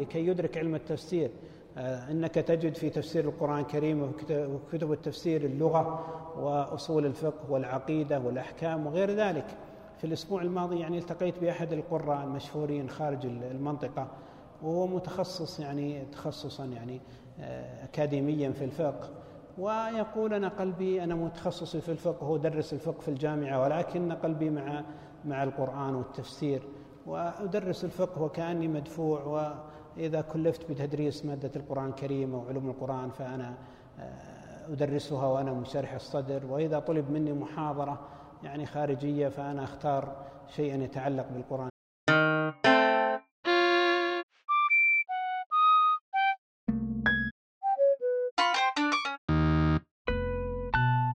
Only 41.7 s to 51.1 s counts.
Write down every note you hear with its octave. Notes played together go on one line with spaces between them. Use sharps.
D#3
A3 C4
F4 C#5
D6
D7
F#5
D#6
G5
C2 A3 A#3
G#6
G5
C#5
B4
F4 B5 C#6
G4 C5 G5
D4 D5
C#6 D6
C#4
D#2
F1 B3 B4
B2 A5 F#6